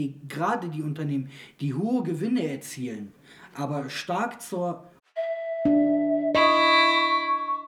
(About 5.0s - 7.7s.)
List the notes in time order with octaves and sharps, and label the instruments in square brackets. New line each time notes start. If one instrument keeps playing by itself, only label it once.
[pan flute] E5
[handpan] D4
[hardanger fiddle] E4 [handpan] D#5 [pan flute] C#6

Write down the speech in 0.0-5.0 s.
die gerade die Unternehmen, die hohe Gewinne erzielen, aber stark zur